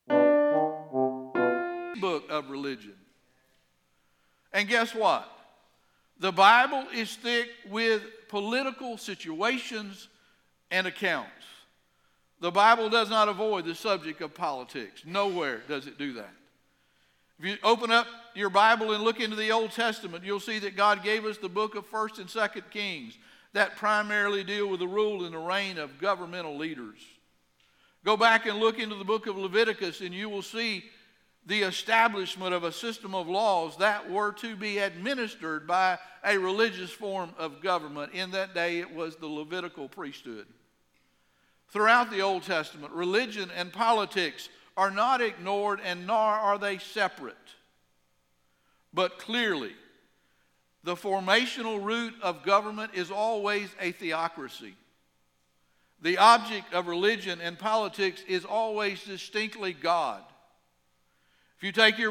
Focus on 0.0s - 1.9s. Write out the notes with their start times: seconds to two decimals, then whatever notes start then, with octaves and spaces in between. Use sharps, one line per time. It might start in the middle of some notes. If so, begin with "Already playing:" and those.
0.10 B2 D4
0.52 D#3
0.93 C3
1.35 B2 F4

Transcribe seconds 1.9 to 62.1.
book of religion. And guess what? The Bible is thick with political situations and accounts. The Bible does not avoid the subject of politics. Nowhere does it do that. If you open up your Bible and look into the Old Testament, you'll see that God gave us the book of 1st and 2nd Kings that primarily deal with the rule and the reign of governmental leaders. Go back and look into the book of Leviticus, and you will see the establishment of a system of laws that were to be administered by a religious form of government. In that day, it was the Levitical priesthood. Throughout the Old Testament, religion and politics are not ignored and nor are they separate. But clearly, the formational root of government is always a theocracy. The object of religion and politics is always distinctly God. If you take your